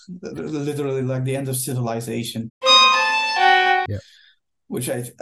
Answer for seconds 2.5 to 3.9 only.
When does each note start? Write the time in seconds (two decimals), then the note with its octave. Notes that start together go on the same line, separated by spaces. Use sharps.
2.63 C5 D#6
2.94 A5
3.38 F#4 G5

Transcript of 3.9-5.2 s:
Yeah. Which I